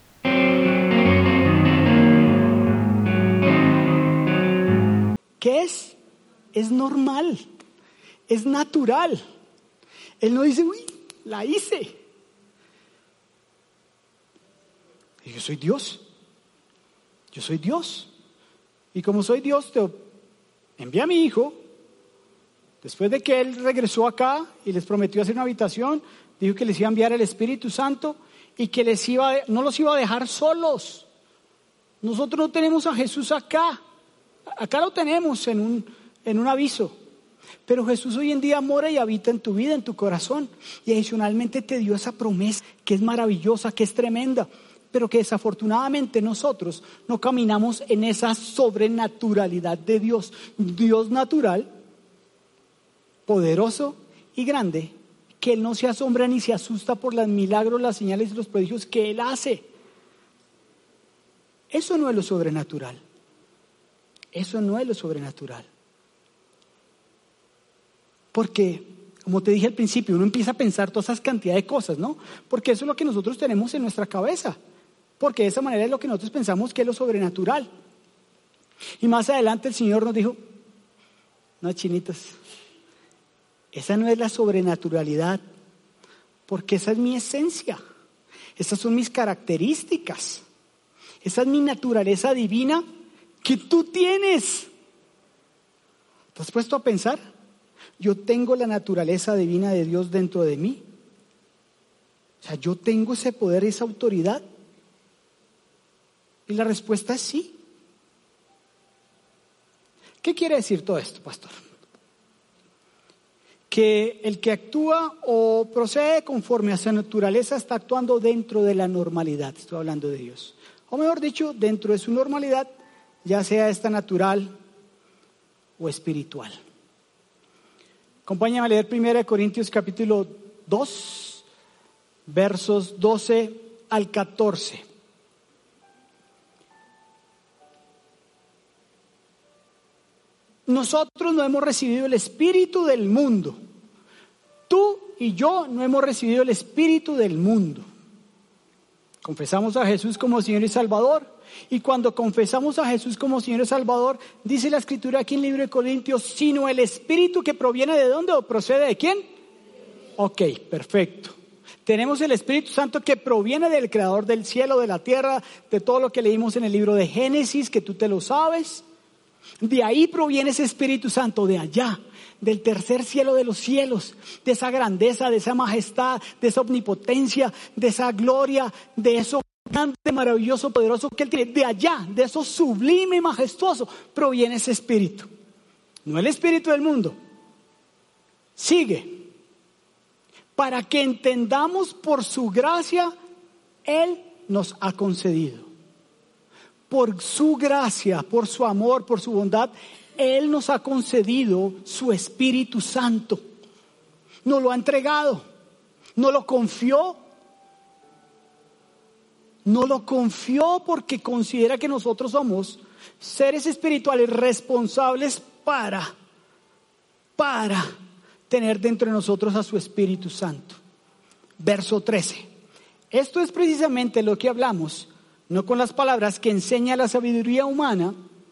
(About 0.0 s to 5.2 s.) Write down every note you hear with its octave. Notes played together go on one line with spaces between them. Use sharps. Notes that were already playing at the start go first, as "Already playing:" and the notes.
F#3 C4
F#3
A#3
C4
F#2 C#4
C4
D#3
C4
F#3 A#3
G#2
G#2
F#3
C#4
D#3 C4
D#3
F#3
G#2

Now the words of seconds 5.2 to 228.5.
¿qué es? Es normal. Es natural. Él no dice, uy, la hice. Y yo soy Dios. Yo soy Dios. Y como soy Dios, te envía a mi hijo Después de que Él regresó acá y les prometió hacer una habitación, dijo que les iba a enviar el Espíritu Santo y que les iba, no los iba a dejar solos. Nosotros no tenemos a Jesús acá. Acá lo tenemos en un, en un aviso. Pero Jesús hoy en día mora y habita en tu vida, en tu corazón. Y adicionalmente te dio esa promesa que es maravillosa, que es tremenda. Pero que desafortunadamente nosotros no caminamos en esa sobrenaturalidad de Dios. Dios natural, poderoso y grande, que Él no se asombra ni se asusta por los milagros, las señales y los prodigios que Él hace. Eso no es lo sobrenatural. Eso no es lo sobrenatural. Porque, como te dije al principio, uno empieza a pensar todas esas cantidades de cosas, ¿no? Porque eso es lo que nosotros tenemos en nuestra cabeza. Porque de esa manera es lo que nosotros pensamos que es lo sobrenatural. Y más adelante el Señor nos dijo, no, chinitos, esa no es la sobrenaturalidad, porque esa es mi esencia, esas son mis características, esa es mi naturaleza divina que tú tienes. ¿Te has puesto a pensar? Yo tengo la naturaleza divina de Dios dentro de mí. O sea, yo tengo ese poder, esa autoridad. Y la respuesta es sí. ¿Qué quiere decir todo esto, pastor? Que el que actúa o procede conforme a su naturaleza está actuando dentro de la normalidad, estoy hablando de Dios. O mejor dicho, dentro de su normalidad, ya sea esta natural o espiritual. Acompáñame a leer 1 Corintios capítulo 2, versos 12 al 14. Nosotros no hemos recibido el espíritu del mundo. Tú y yo no hemos recibido el espíritu del mundo. Confesamos a Jesús como Señor y Salvador y cuando confesamos a Jesús como Señor y Salvador, dice la escritura aquí en el libro de Corintios, sino el Espíritu que proviene de dónde o procede de quién? Ok, perfecto. Tenemos el Espíritu Santo que proviene del Creador del cielo, de la tierra, de todo lo que leímos en el libro de Génesis, que tú te lo sabes. De ahí proviene ese Espíritu Santo, de allá, del tercer cielo de los cielos, de esa grandeza, de esa majestad, de esa omnipotencia, de esa gloria, de eso maravilloso, poderoso que Él tiene. De allá, de eso sublime y majestuoso, proviene ese espíritu. No el espíritu del mundo. Sigue. Para que entendamos por su gracia, Él nos ha concedido. Por su gracia, por su amor, por su bondad, Él nos ha concedido su Espíritu Santo. Nos lo ha entregado. Nos lo confió no lo confió porque considera que nosotros somos seres espirituales responsables para, para tener dentro de nosotros a su Espíritu Santo. Verso 13. Esto es precisamente lo que hablamos, no con las palabras que enseña la sabiduría humana,